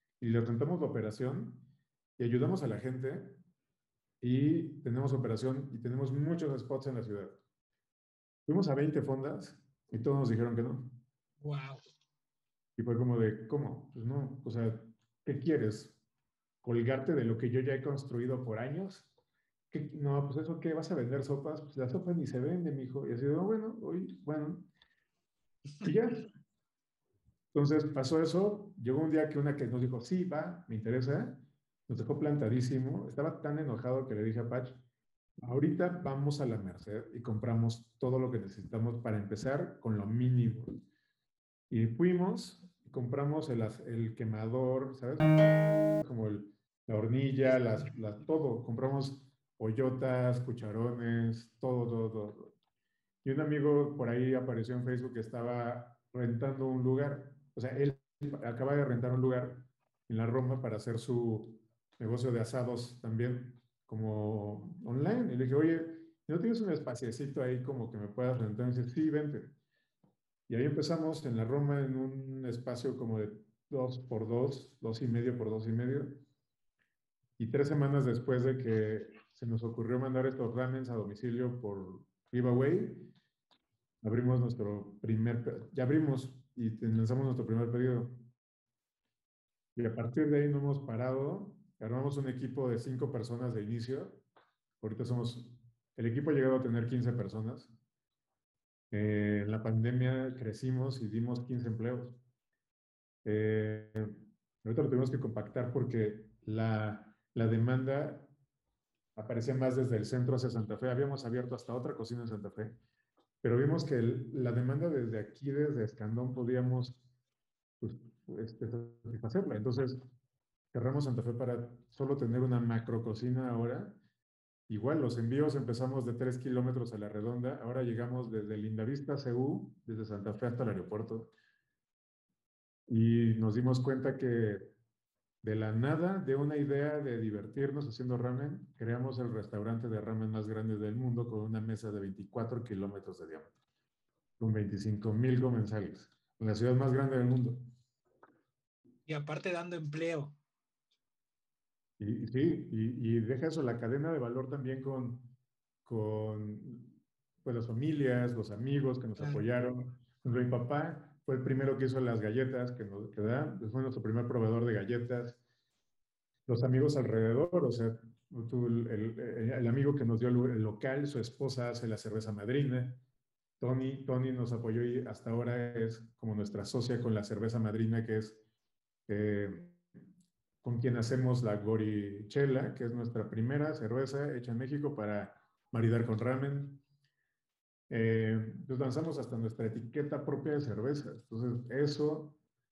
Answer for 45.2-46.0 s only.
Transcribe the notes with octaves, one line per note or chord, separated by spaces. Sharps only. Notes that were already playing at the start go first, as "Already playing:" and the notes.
Already playing: D#3
G#3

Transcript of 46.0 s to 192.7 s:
Como el, la hornilla, las, todo, compramos hoyotas, cucharones, todo, todo, todo. Y un amigo por ahí apareció en Facebook que estaba rentando un lugar. O sea, él acaba de rentar un lugar en la Roma para hacer su negocio de asados también como online. Y le dije, oye, ¿no tienes un espaciecito ahí como que me puedas rentar? Y dice, sí, vente. Y ahí empezamos en la Roma en un espacio como de dos por dos, dos y medio por dos y medio. Y tres semanas después de que se nos ocurrió mandar estos ramens a domicilio por giveaway, abrimos nuestro primer, ya abrimos y lanzamos nuestro primer pedido. Y a partir de ahí no hemos parado. Armamos un equipo de cinco personas de inicio. Ahorita somos, el equipo ha llegado a tener 15 personas. Eh, en la pandemia crecimos y dimos 15 empleos. Eh, ahorita lo tenemos que compactar porque la, la demanda aparecía más desde el centro hacia Santa Fe. Habíamos abierto hasta otra cocina en Santa Fe pero vimos que la demanda desde aquí, desde Escandón, podíamos pues, este, satisfacerla. Entonces, cerramos Santa Fe para solo tener una macro cocina ahora. Igual, los envíos empezamos de 3 kilómetros a la redonda, ahora llegamos desde Lindavista, CU, desde Santa Fe hasta el aeropuerto. Y nos dimos cuenta que de la nada, de una idea de divertirnos haciendo ramen, creamos el restaurante de ramen más grande del mundo con una mesa de 24 kilómetros de diámetro, con 25 mil comensales, en la ciudad más grande del mundo. Y aparte dando empleo. Y, sí, y, deja eso, la cadena de valor también con, con pues, las familias, los amigos que nos apoyaron. Mi papá fue el primero que hizo las galletas que nos que da, fue nuestro primer proveedor de galletas. Los amigos alrededor, o sea, el, el, amigo que nos dio el, local, su esposa hace la cerveza madrina. Tony, Tony nos apoyó y hasta ahora es como nuestra socia con la cerveza madrina, que es eh, con quien hacemos la Gorichela, que es nuestra primera cerveza hecha en México para maridar con ramen. Eh, pues lanzamos hasta nuestra etiqueta propia de cerveza. Entonces, eso,